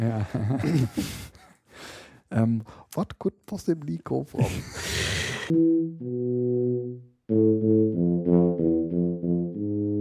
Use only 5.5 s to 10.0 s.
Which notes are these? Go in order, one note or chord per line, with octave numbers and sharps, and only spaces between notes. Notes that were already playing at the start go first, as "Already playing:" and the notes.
Already playing: E3
B2
A2
A2
F2
F2
E2
F2
F2
G#2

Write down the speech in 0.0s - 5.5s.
ja. ähm, What could possibly go wrong?